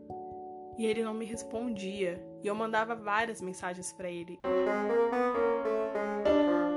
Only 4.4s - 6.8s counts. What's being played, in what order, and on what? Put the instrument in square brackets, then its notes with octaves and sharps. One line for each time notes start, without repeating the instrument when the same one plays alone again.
[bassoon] F#3 [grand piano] C4
[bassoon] G#3
A#3
B3
[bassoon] A#3 [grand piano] C#4
[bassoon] A3
G#3
[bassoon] G3 [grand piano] D4
[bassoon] F3